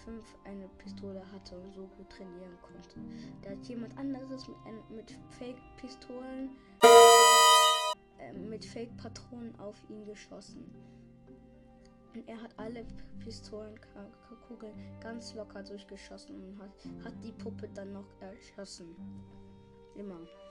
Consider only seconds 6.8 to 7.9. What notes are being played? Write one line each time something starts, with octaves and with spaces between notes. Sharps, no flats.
A#4 D#5 F5 B5